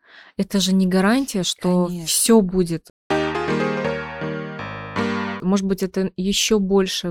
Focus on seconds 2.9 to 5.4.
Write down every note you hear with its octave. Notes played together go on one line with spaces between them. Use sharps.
D#2 D#4 G4
F4 G#4
D#3 G3 A#3
G#4 C5
C5
D#2 A#4 C#5
D#3 G3 A#3
G#1
G2 G3 A#3